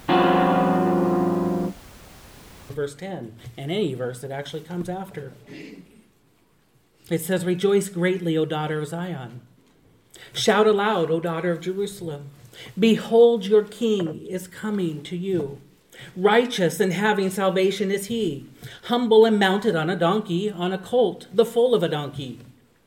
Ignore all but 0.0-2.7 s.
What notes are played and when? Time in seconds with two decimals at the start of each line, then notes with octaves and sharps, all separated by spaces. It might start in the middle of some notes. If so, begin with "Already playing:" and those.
0.09 G2 F3 C4 C#4 F4 F#4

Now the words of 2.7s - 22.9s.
verse 10 and any verse that actually comes after. It says, Rejoice greatly, O daughter of Zion. Shout aloud, O daughter of Jerusalem. Behold, your king is coming to you. Righteous and having salvation is he, humble and mounted on a donkey, on a colt, the foal of a donkey.